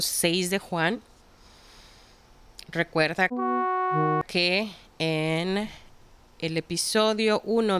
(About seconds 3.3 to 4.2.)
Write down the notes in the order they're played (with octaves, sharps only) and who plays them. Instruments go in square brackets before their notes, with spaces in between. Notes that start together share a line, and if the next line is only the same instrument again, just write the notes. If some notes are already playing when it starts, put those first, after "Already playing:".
Already playing: [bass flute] B3
[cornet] F#4
[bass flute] D#3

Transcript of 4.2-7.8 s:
que en el episodio 1